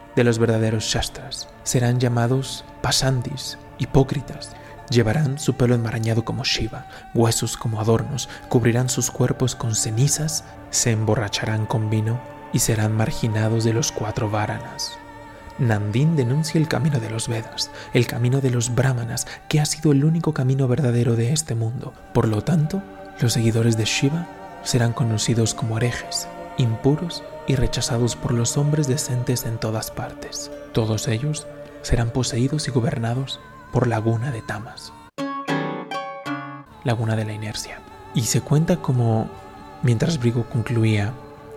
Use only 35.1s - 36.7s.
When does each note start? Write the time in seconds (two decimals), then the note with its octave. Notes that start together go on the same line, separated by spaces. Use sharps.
35.18 C#4 C#5
35.48 D#3 F#3 G3 B3 C#4 A4
35.91 C#5 G5
36.26 C#3 D4 C#5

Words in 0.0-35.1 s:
de los verdaderos Shastras. Serán llamados pasandis, hipócritas. Llevarán su pelo enmarañado como Shiva, huesos como adornos, cubrirán sus cuerpos con cenizas, se emborracharán con vino y serán marginados de los cuatro Varanas. Nandín denuncia el camino de los Vedas, el camino de los Brahmanas, que ha sido el único camino verdadero de este mundo. Por lo tanto, los seguidores de Shiva serán conocidos como herejes, impuros y rechazados por los hombres decentes en todas partes. Todos ellos serán poseídos y gobernados por Laguna de Tamas,